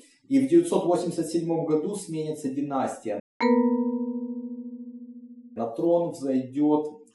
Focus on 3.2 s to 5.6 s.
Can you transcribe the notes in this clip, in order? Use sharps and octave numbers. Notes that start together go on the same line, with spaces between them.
A#3 B3 A#4 B4